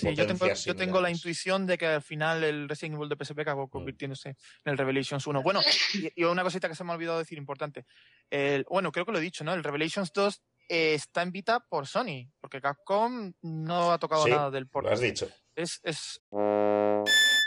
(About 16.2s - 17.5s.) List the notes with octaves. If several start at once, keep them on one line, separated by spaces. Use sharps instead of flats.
G#2
A6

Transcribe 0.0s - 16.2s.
Sí, yo tengo, yo tengo la intuición de que al final el Resident Evil de PSP acabó convirtiéndose en el Revelations 1. Bueno, y, y una cosita que se me ha olvidado decir importante. El, bueno, creo que lo he dicho, ¿no? El Revelations 2 eh, está en Vita por Sony, porque Capcom no ha tocado Sí, nada del port. Lo has dicho. Es, es,